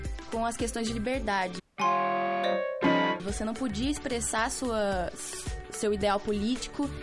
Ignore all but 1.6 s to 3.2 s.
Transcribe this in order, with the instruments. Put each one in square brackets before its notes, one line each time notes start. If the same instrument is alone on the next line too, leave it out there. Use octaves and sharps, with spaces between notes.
[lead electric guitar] G3 F4 [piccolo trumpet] C#5 [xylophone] G#5 C6
[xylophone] C5 D5 D#5
[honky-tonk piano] F3 C#4 D#4 [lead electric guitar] G3 A4 [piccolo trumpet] B5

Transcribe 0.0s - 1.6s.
com as questões de liberdade.